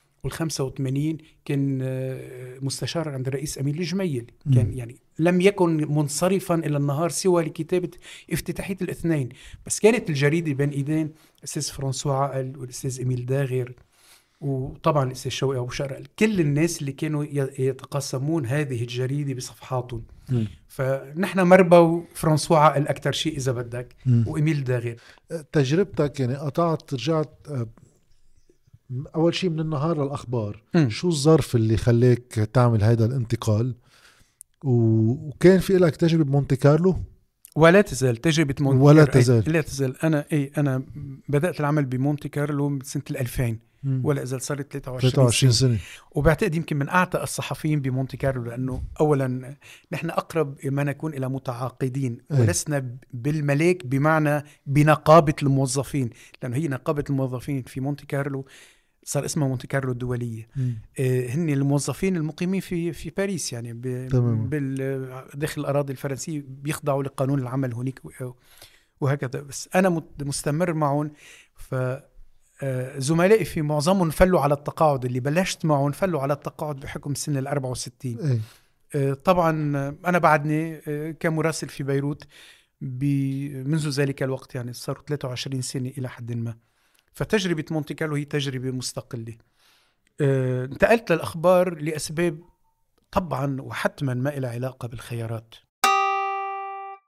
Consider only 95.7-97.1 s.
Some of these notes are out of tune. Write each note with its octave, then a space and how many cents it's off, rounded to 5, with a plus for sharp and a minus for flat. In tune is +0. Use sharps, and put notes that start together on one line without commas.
G4 +0 D#6 +0